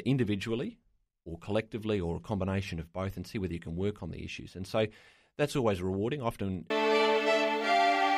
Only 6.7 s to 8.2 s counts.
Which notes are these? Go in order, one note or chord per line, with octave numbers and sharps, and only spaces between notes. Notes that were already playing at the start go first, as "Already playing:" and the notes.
Already playing: A3 D4 A4
D5
E5
D4 G4 F5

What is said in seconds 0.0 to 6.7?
individually or collectively, or a combination of both, and see whether you can work on the issues. And so, that's always rewarding. Often